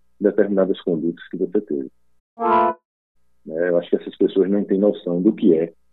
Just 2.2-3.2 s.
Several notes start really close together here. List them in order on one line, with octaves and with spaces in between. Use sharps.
A#3 A4 F4 A3 B4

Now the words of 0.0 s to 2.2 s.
determinadas condutas que você teve.